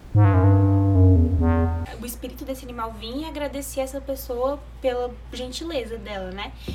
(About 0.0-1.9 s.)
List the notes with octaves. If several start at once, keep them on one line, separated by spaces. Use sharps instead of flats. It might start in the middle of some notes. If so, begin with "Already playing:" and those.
G#2
G2
F#2
G2
F#2
E2
E2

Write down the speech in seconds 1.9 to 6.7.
o espírito desse animal vinha agradecer essa pessoa pela gentileza dela, né?